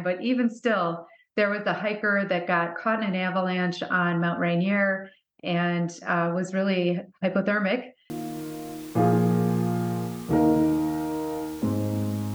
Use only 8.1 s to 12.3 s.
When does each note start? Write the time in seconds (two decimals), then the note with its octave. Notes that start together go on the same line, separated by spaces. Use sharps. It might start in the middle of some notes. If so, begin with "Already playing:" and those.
Already playing: D#3 A#3 F4
8.95 A#2 F3 A#3 F4 G#4
10.29 D#2 D#3 A#3 D#4 A#4
11.62 G#2 G#3 C4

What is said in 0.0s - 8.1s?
But even still, there was a hiker that got caught in an avalanche on Mount Rainier and uh, was really hypothermic.